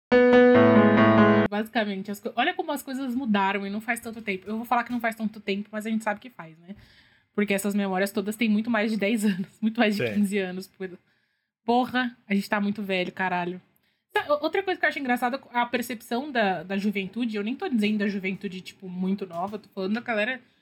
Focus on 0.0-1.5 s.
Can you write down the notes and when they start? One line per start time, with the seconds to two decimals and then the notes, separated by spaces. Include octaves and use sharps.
0.12 B3
0.33 B3
0.55 A2
0.75 G#3
0.97 A2
1.18 G#3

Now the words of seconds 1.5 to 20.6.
basicamente. As, olha como as coisas mudaram e não faz tanto tempo. Eu vou falar que não faz tanto tempo, mas a gente sabe que faz, né? Porque essas memórias todas têm muito mais de 10 anos, muito mais de Sim. 15 anos. Porra, a gente tá muito velho, caralho. Outra coisa que eu acho engraçada a percepção da, da juventude. Eu nem tô dizendo da juventude, tipo, muito nova. Tô falando da galera